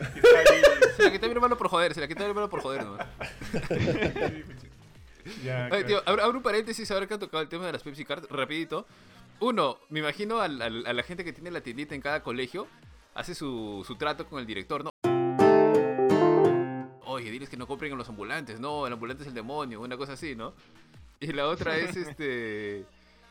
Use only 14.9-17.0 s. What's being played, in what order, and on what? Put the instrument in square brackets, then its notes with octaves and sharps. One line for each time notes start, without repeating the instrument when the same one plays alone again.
[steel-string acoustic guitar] C3 [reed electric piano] F4
[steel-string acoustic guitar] D#3 A3 D#4 [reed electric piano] G4
[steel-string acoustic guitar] C3 [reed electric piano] A4
[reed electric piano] G4
[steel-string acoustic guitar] D#3 A3 D#4
[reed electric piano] F4
G4
[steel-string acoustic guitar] C3 [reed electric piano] F4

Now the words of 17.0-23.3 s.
Oye, diles que no compren en los ambulantes, no, el ambulante es el demonio, una cosa así, ¿no? Y la otra es, este...